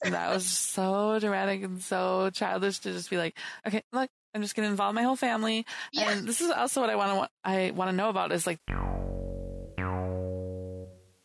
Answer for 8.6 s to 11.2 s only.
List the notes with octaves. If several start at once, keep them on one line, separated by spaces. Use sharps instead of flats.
F#1
F#2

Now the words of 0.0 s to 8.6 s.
that was so dramatic and so childish to just be like, okay, look, I'm just going to involve my whole family. Yeah. And this is also what I want to, I want to know about is like